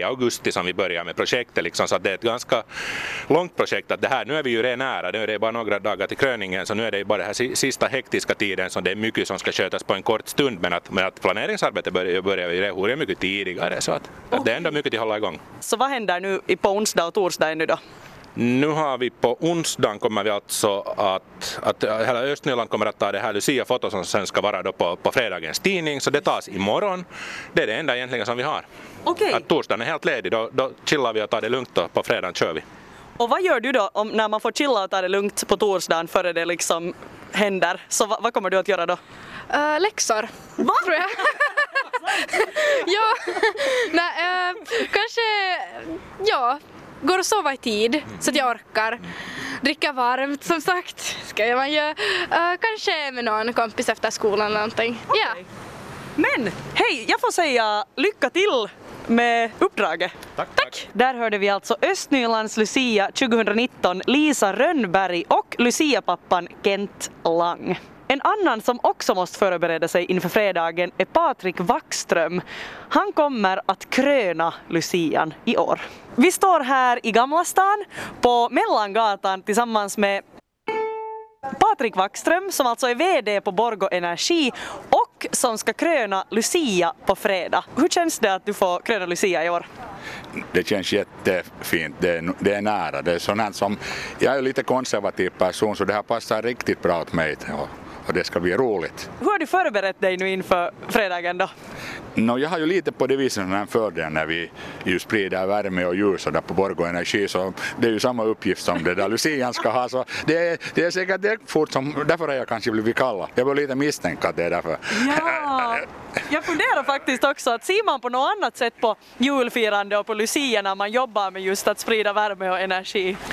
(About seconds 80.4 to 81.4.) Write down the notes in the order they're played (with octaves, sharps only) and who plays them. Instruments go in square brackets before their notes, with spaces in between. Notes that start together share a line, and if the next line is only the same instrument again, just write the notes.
[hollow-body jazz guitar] A4